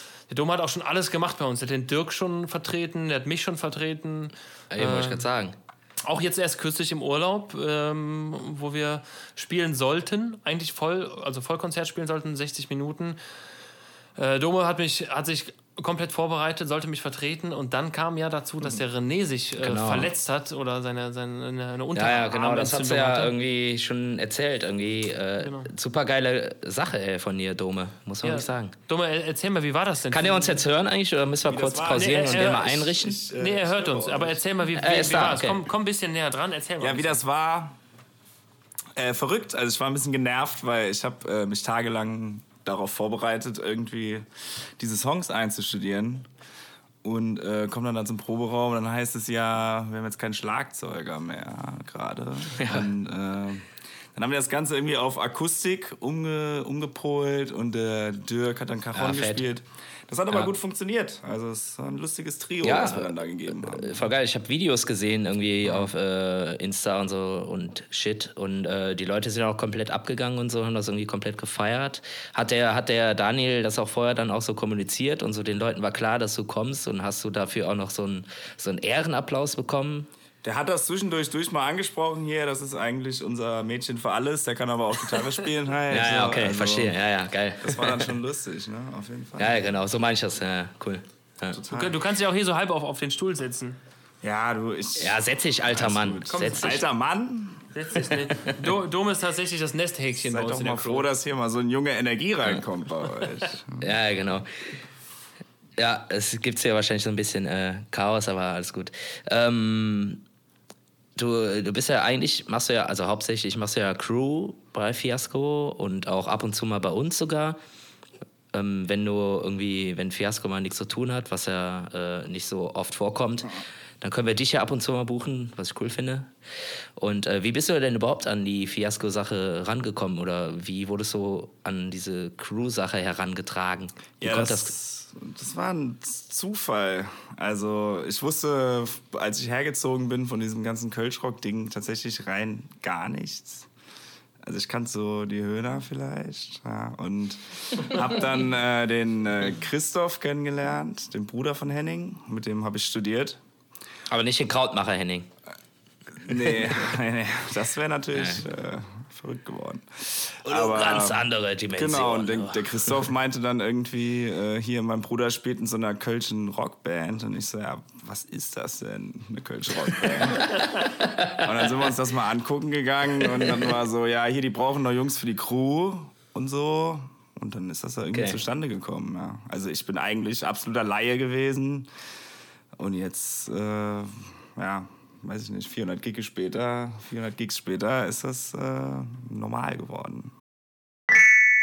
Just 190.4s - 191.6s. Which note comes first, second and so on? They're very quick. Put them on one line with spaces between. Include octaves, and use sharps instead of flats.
B6 A6 C#7